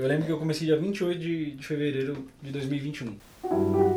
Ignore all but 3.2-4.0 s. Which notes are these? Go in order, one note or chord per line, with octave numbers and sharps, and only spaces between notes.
F#4
G2 F#3 E4
G4
F#4